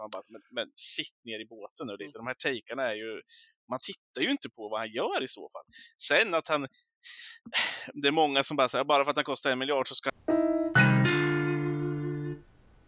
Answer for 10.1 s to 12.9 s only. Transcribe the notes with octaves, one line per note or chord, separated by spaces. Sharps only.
D#4 E4
C3 D#3 G3 F#6 A#6 D#7
D3 F4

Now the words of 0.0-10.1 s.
Man bara, men, men sitt ner i båten nu lite. De här takarna är ju, man tittar ju inte på vad han gör i så fall. Sen att han, det är många som bara säger bara för att han kostar en miljard så ska